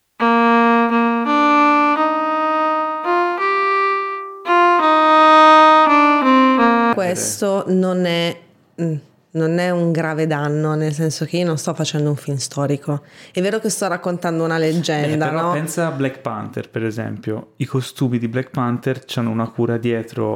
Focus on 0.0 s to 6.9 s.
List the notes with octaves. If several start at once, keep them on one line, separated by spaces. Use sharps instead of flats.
A#3
A#3
D4
D#4
F4
G4
F4
D#4
D4
C4
A#3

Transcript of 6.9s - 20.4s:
questo non è, mm, non è un grave danno, nel senso che io non sto facendo un film storico. È vero che sto raccontando una Eh, leggenda, però no? pensa a Black Panther, per esempio. I costumi di Black Panther hanno una cura dietro.